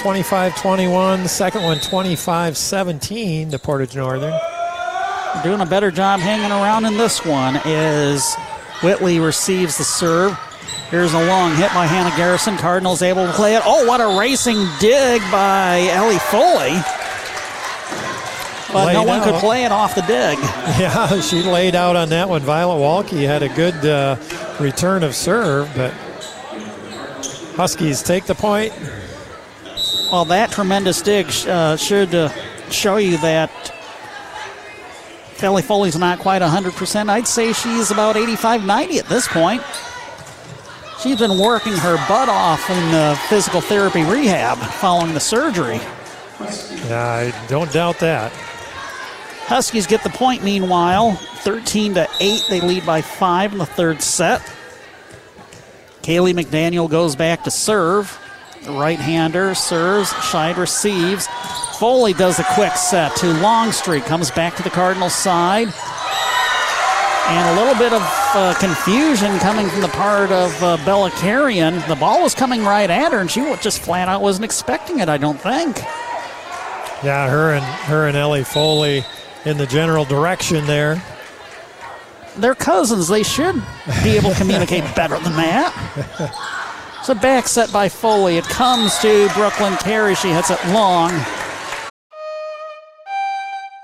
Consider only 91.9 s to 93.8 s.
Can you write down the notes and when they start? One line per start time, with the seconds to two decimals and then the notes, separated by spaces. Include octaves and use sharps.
92.15 D#5
93.08 G5